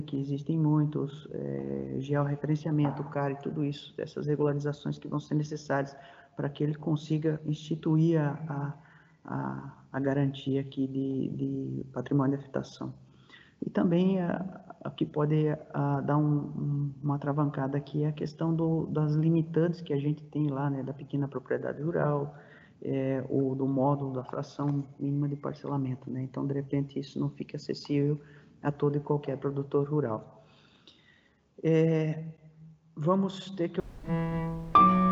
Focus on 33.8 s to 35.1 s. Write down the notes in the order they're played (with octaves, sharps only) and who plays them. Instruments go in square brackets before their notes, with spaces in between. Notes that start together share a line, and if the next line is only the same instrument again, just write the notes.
[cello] E3
[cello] F#3 [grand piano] D6